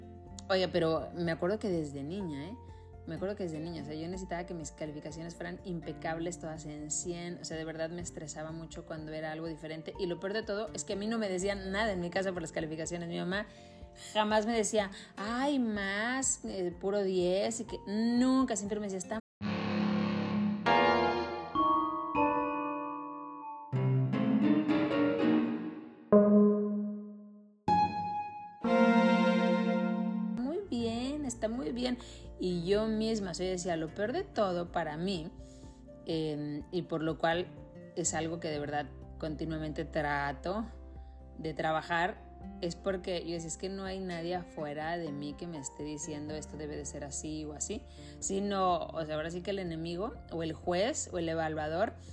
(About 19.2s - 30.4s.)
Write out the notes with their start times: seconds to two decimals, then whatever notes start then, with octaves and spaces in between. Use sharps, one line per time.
19.42 G#2 F3
20.66 E2 A#3 F4 G#5
21.55 D#4 E4 C#6
22.15 D4 B4 D5 A5 B5 D#7
23.73 C3 G3
24.13 G#3 A3 C4
24.42 D4 D#4 A4
24.69 C#4 D#4 E4 G#4 D5
24.91 D4 A#4 C#5
25.19 A#3 D#4 F#4 G#4
26.13 G#3
27.68 G#5
28.64 F#3 A3 A#3 F4 A#4 C5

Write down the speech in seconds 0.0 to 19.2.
Oye, pero me acuerdo que desde niña, ¿eh? Me acuerdo que desde niña, o yo necesitaba que mis calificaciones fueran impecables, todas en 100, o sea, de verdad me estresaba mucho cuando era algo diferente. Y lo peor de todo es que a mí no me decían nada en mi casa por las calificaciones. Mi mamá jamás me decía, ay, más, eh, puro 10, y que nunca, siempre me decía, está